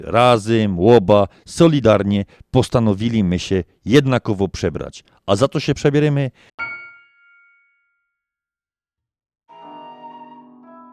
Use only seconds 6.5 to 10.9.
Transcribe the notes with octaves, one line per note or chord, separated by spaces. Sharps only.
F6 C#7
E3 G#4 A#5
B2 D#3 D4
C#6
E4 E5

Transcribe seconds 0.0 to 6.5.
Razem, łoba, solidarnie postanowili my się jednakowo przebrać. A za to się przebieremy